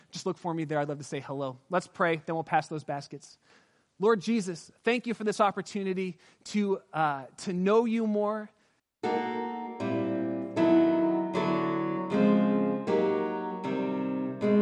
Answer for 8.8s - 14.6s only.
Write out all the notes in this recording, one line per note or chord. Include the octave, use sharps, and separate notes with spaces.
A#3 D#4 F#4 A4
A#2 G3 C4 E4
D#3 F#3 B3 E4 A4
D3 F#3 B3 E4 A4
C#3 F3 G#3 C4
F#3 A#3 D#4 G4
C3 D#3 G3 C4
B2 G#3 C4